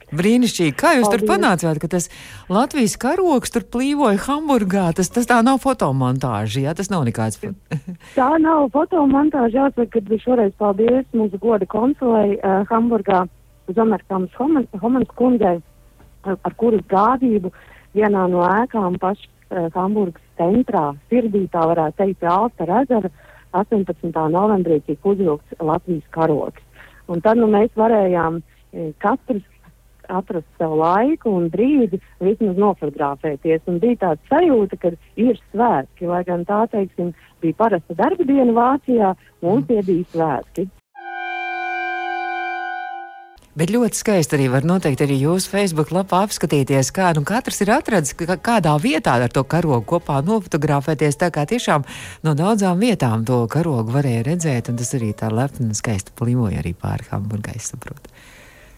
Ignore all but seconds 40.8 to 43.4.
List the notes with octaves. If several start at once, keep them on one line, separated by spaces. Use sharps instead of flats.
F4 F#5 G5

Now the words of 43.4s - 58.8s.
Bet ļoti skaisti arī var noteikti arī jūsu Facebook lapā apskatīties, kā nu katrs ir atradzis, ka kādā vietā ar to karogu kopā nofotografēties. Tā kā tiešām no daudzām vietām to karogu varēja redzēt, un tas arī tā lepni un skaisti plīvoja arī pāri Hamburgai, saprotu.